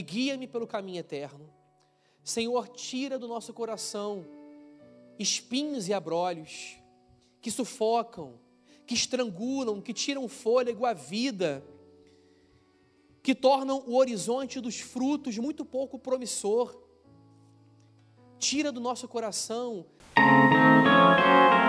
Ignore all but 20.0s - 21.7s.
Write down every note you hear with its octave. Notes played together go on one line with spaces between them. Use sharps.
C#3 A3 C4 A#5
D#3 A3 C4 A#5
F3 A3 C#4 C#5
F#3 A#3 C#4 C5
A3 C4 A#4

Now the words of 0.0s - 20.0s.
guia-me pelo caminho eterno. Senhor, tira do nosso coração espinhos e abrolhos que sufocam, que estrangulam, que tiram fôlego à vida que tornam o horizonte dos frutos muito pouco promissor. Tira do nosso coração